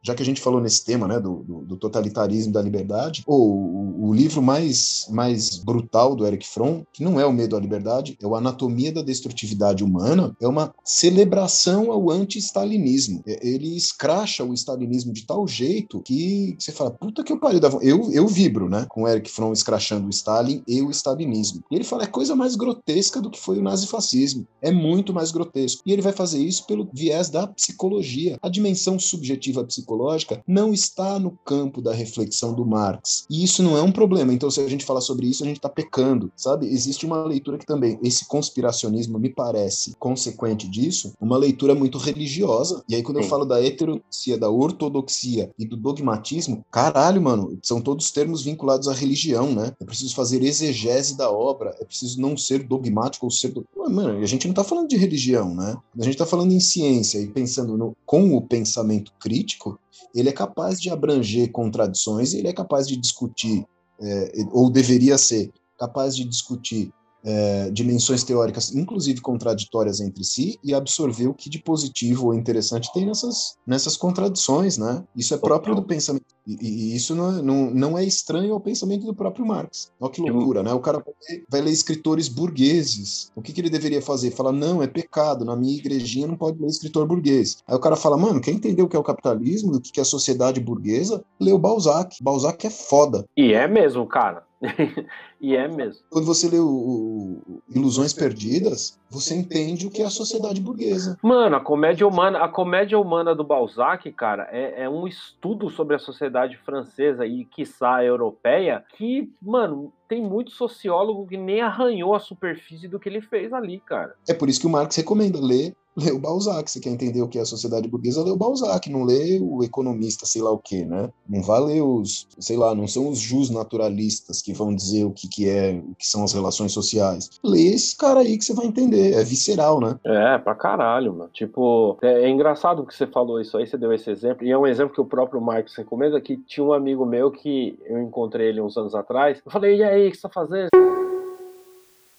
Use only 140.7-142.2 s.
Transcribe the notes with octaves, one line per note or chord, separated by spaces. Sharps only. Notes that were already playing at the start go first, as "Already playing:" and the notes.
F#4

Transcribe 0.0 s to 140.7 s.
Já que a gente falou nesse tema, né, do, do, do totalitarismo da liberdade, Ou o, o, livro mais, mais brutal do Eric Fromm, que não é O Medo à Liberdade, é o Anatomia da Destrutividade Humana, é uma celebração ao anti-stalinismo. É, ele escracha o stalinismo de tal jeito que você fala, puta que eu pariu. Eu, eu vibro, né, com o Eric Fromm escrachando o Stalin e o stalinismo. E ele fala, é coisa mais grotesca do que foi o nazifascismo. É muito mais grotesco. E ele vai fazer isso pelo viés da psicologia. A dimensão subjetiva psicológica não está no campo da reflexão do Marx e isso não é um problema. Então, se a gente falar sobre isso, a gente está pecando, sabe? Existe uma leitura que também, esse conspiracionismo me parece consequente disso, uma leitura muito religiosa. E aí, quando Sim. eu falo da heterodoxia, da ortodoxia e do dogmatismo, caralho, mano, são todos termos vinculados à religião, né? É preciso fazer exegese da obra, é preciso não ser dogmático ou ser. Do... Mano, a gente não está falando de religião, né? A gente está falando em ciência e pensando no... com o pensamento crítico, ele é capaz de abranger contradições, ele é capaz de discutir, é, ou deveria ser capaz de discutir é, dimensões teóricas, inclusive contraditórias entre si, e absorver o que de positivo ou interessante tem nessas, nessas contradições, né? Isso é próprio do pensamento. E, e isso não é, não, não é estranho ao pensamento do próprio Marx. Olha que loucura, né? O cara vai ler escritores burgueses. O que, que ele deveria fazer? Falar, não, é pecado, na minha igrejinha não pode ler escritor burguês. Aí o cara fala, mano, quer entender o que é o capitalismo, o que é a sociedade burguesa? Lê o Balzac. Balzac é foda. E é mesmo, cara. e é mesmo. Quando você lê o, o, Ilusões Perdidas, você entende o que é a sociedade burguesa. Mano, a comédia humana, a comédia humana do Balzac, cara, é, é um estudo sobre a sociedade francesa e quiçá europeia que, mano, tem muito sociólogo que nem arranhou a superfície do que ele fez ali, cara. É por isso que o Marx recomenda ler lê o Balzac. Se quer entender o que é a sociedade burguesa, lê o Balzac, não lê o economista, sei lá o quê, né? Não vai ler os, sei lá, não são os jus naturalistas que vão dizer o que, que é, o que são as relações sociais. Lê esse cara aí que você vai entender, é visceral, né? É, pra caralho, mano. Tipo, é, é engraçado que você falou isso aí, você deu esse exemplo, e é um exemplo que o próprio Marx recomenda, que tinha um amigo meu que eu encontrei ele uns anos atrás, eu falei, e aí, o que você tá fazendo?